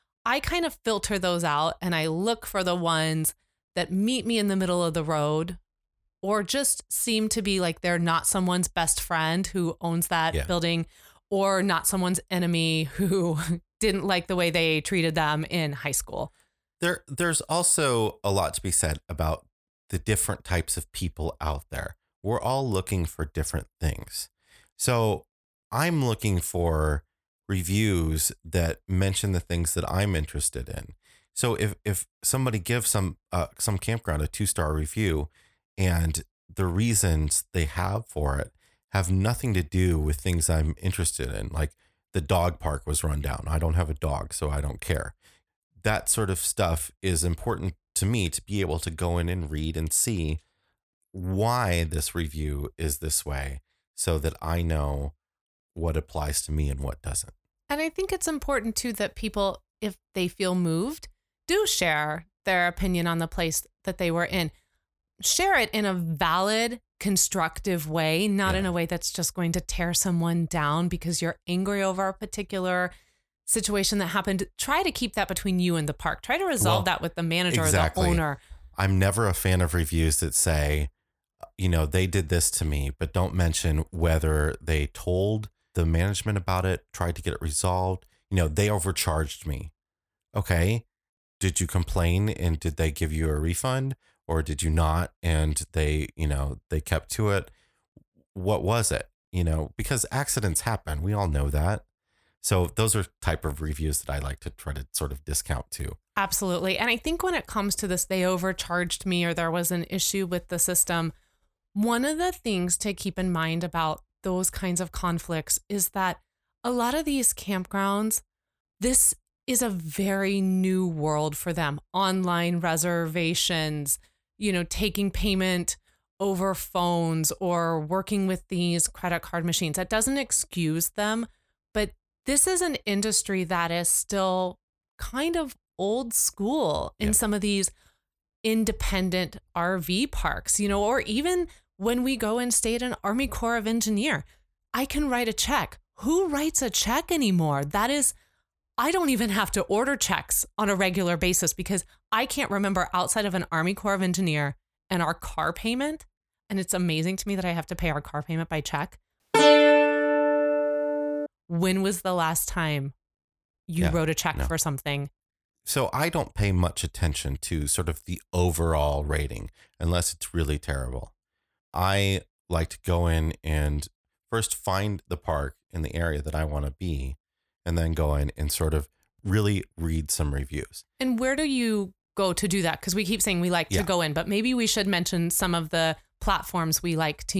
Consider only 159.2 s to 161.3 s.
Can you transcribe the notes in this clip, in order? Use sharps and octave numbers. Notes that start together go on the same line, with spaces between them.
D4 A4